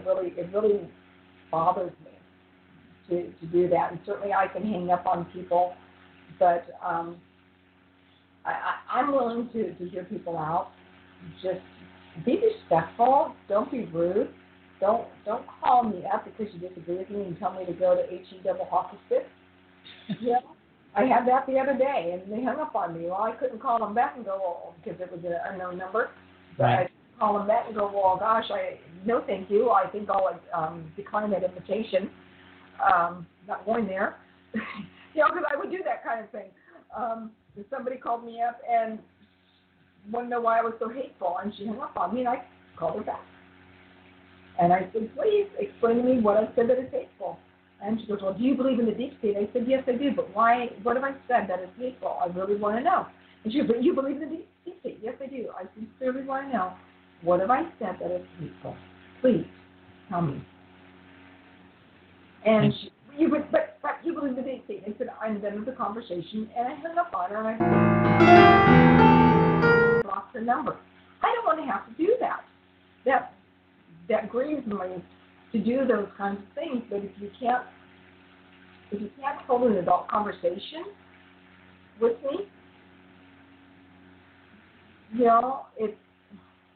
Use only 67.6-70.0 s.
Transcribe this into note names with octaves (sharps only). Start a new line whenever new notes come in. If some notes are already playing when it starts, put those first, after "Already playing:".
Already playing: A1 A2 E3 F4
A1
A2 E3
E4
F4
F1 G4
E2 C3 E3
F1 A4
E2 C3 E3
D2 A#4